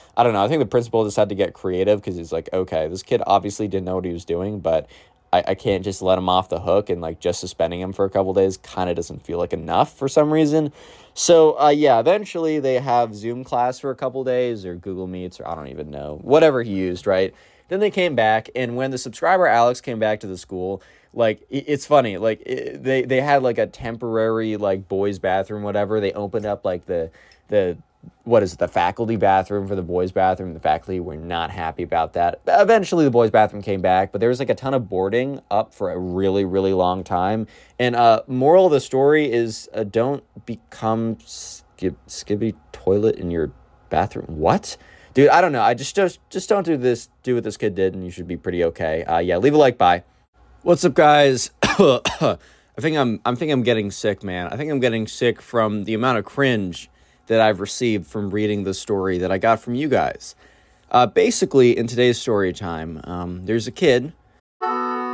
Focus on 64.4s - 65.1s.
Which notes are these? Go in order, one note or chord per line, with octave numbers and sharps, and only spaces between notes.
B3 F#4 A4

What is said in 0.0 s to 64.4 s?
I don't know i think the principal just had to get creative because he's like okay this kid obviously didn't know what he was doing but I, I can't just let him off the hook and like just suspending him for a couple days kind of doesn't feel like enough for some reason. So uh, yeah eventually they have zoom class for a couple days or google meets or i don't even know whatever he used right then they came back, and when the subscriber Alex came back to the school, like it's funny, like they they had like a temporary like boys' bathroom, whatever. They opened up like the the what is it, the faculty bathroom for the boys' bathroom. The faculty were not happy about that. Eventually, the boys' bathroom came back, but there was like a ton of boarding up for a really, really long time. And uh, moral of the story is uh, don't become skib- skibby toilet in your bathroom. What? Dude, I don't know. I just just just don't do this. Do what this kid did, and you should be pretty okay. Uh, yeah, leave a like. Bye. What's up, guys? I think I'm I'm think I'm getting sick, man. I think I'm getting sick from the amount of cringe that I've received from reading the story that I got from you guys. Uh, basically, in today's story time, um, there's a kid